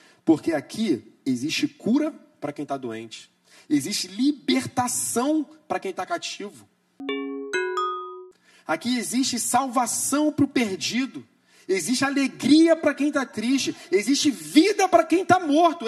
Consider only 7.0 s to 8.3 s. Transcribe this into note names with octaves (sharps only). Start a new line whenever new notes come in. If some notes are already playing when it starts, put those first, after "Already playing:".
Already playing: C#4
G#4
F#4 F#6
D#6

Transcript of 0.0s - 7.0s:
Porque aqui existe cura para quem está doente. Existe libertação para quem está cativo.